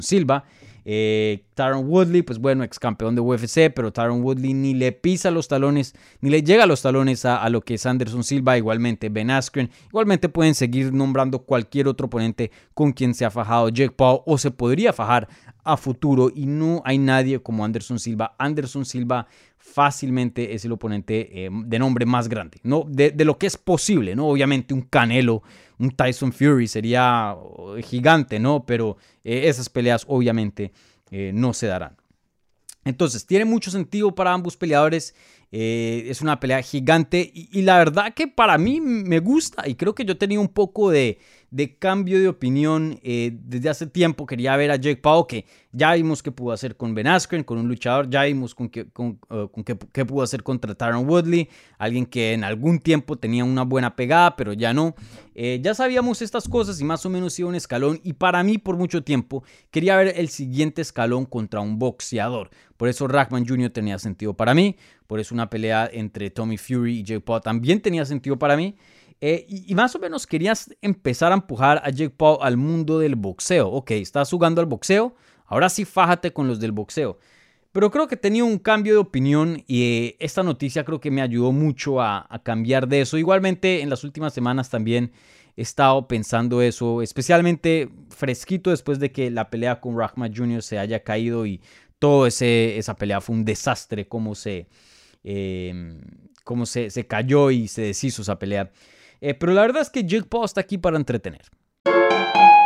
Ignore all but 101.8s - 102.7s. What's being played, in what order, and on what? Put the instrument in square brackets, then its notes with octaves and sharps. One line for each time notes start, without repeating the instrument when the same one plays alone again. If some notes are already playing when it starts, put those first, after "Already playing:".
[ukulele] F4 A4 C#5
G5
G#5